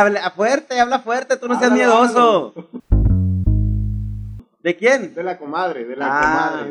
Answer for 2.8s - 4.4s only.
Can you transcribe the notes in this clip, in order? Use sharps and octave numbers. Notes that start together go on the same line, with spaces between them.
G#1 G#2
G#2
F#2
G#1 G#2